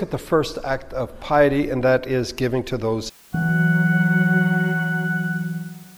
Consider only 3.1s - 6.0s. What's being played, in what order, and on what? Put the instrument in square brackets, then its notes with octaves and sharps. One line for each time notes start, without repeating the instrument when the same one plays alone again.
[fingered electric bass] E3 [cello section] F#3 [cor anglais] F#5